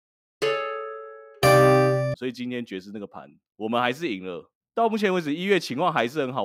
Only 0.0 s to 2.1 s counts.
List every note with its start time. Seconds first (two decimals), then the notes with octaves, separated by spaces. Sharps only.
0.42 G#4 A4 C#5
1.43 C3 D#3 C4 G4 D5 F5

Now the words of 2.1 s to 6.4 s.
所以今天爵士那个盘，我们还是赢了。到目前为止，一月情况还是很好。